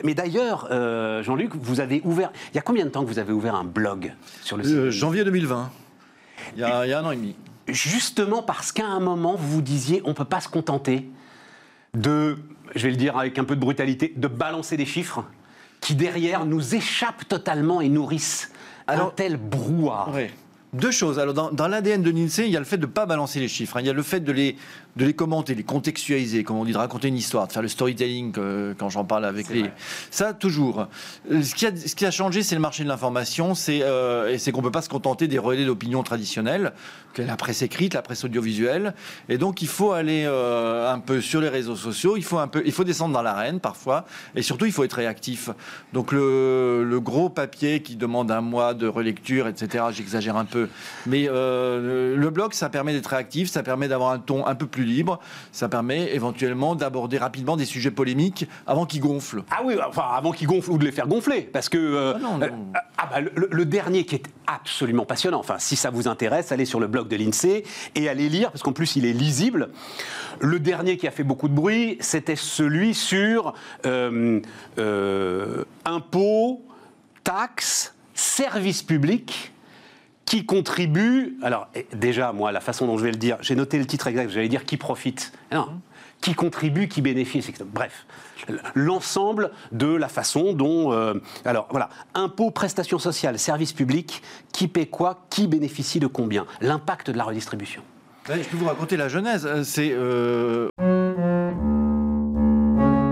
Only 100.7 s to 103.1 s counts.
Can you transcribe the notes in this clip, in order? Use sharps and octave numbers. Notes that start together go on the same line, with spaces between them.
F#3
F3
D2
D2
C#3 C#4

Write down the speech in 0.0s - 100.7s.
Mais d'ailleurs, Jean-Luc, vous avez ouvert. Il y a combien de temps que vous avez ouvert un blog sur le site Janvier 2020. Il y, a, un an et demi. Justement parce qu'à un moment, vous vous disiez, on ne peut pas se contenter de, je vais le dire avec un peu de brutalité, de balancer des chiffres qui derrière nous échappent totalement et nourrissent un tel brouhaha. Deux choses. Alors, dans, l'ADN de l'INSEE, il y a le fait de ne pas balancer les chiffres. Hein. Il y a le fait de les, de les commenter, les contextualiser, comme on dit, de raconter une histoire, de faire le storytelling quand j'en parle avec les. Ça, toujours. Euh, ce qui a, ce qui a changé, c'est le marché de l'information. C'est euh, qu'on peut pas se contenter des relais d'opinion traditionnels, que la presse écrite, la presse audiovisuelle. Et donc, il faut aller euh, un peu sur les réseaux sociaux. Il faut un peu, il faut descendre dans l'arène parfois. Et surtout, il faut être réactif. Donc, le, le gros papier qui demande un mois de relecture, etc. J'exagère un peu mais le blog, ça permet d'être réactif, ça permet d'avoir un ton un peu plus libre, ça permet éventuellement d'aborder rapidement des sujets polémiques avant qu'ils gonflent. Ah oui, enfin avant qu'ils gonflent ou de les faire gonfler, parce que euh, ah, non, euh, ah bah, le, dernier qui est absolument passionnant. Enfin, si ça vous intéresse, allez sur le blog de l'Insee et allez lire, parce qu'en plus il est lisible. Le dernier qui a fait beaucoup de bruit, c'était celui sur impôts, taxes, services publics qui contribue. Alors, déjà, moi, la façon dont je vais le dire, j'ai noté le titre exact, j'allais dire qui profite. Non, qui contribue, qui bénéficie. Bref, l'ensemble de la façon dont. Euh, alors, voilà, impôts, prestations sociales, services publics, qui paie quoi, qui bénéficie de combien? L'impact de la redistribution. je peux vous raconter la genèse. Euh, c'est euh,